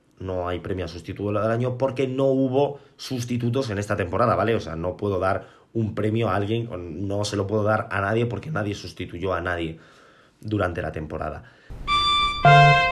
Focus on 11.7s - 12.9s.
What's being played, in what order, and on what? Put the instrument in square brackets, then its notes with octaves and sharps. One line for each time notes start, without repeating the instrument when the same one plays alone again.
[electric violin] D6
[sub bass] D3 [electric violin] C5 [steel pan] F5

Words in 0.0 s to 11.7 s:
no hay premio a sustituto del año porque no hubo sustitutos en esta temporada, ¿vale? O sea, no puedo dar un premio a alguien, no se lo puedo dar a nadie porque nadie sustituyó a nadie durante la temporada.